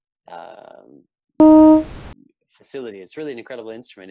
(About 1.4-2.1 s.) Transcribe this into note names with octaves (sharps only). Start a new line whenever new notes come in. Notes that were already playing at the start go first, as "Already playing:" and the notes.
Already playing: D#4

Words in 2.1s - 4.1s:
facility. It's really an incredible instrument.